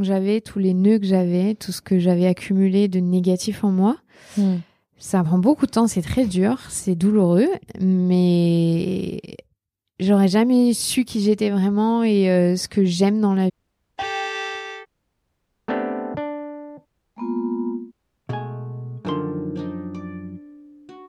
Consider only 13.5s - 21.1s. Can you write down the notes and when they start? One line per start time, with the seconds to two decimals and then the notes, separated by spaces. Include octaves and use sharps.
13.99 G4 A4 G5
15.68 A3 B3 C4 D4 G4
16.17 D4
17.16 G#3 A#3 B3 F4
18.29 B2 G#3 A3 G#5
19.05 F#2 D3 D#3 F3 D4 C6
19.56 C4 D4 D#4
19.95 D5
20.89 F#4